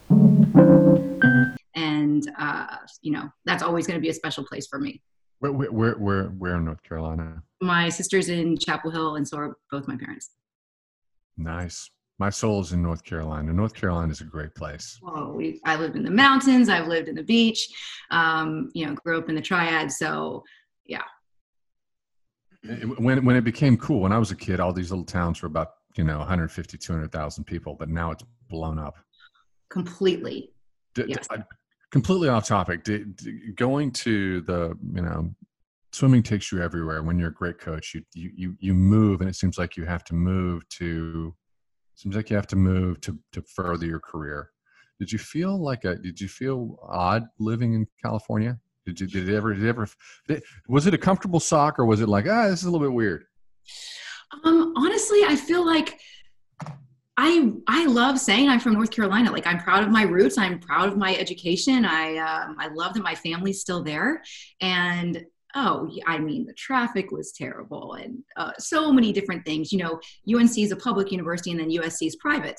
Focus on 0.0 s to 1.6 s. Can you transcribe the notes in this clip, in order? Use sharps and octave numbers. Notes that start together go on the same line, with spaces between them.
D3 F#3 G#3 A3
D#3 F#3 C#4 D4 E4 C5
C3 B3 G6